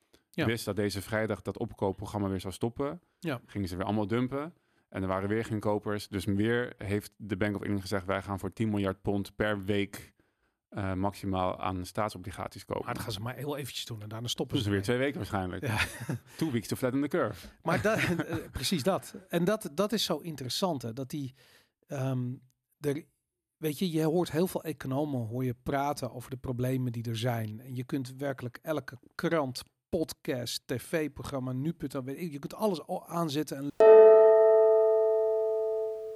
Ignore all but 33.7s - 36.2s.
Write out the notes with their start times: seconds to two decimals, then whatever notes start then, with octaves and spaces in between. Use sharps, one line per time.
33.80 A4 E5